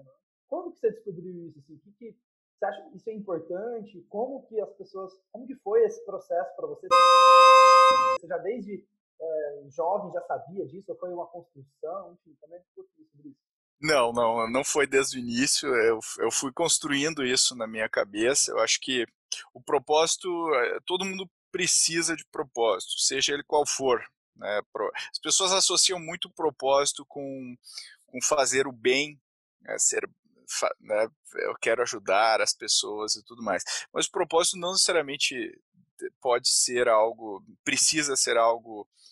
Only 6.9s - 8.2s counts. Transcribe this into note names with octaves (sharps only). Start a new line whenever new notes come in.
C5 D#6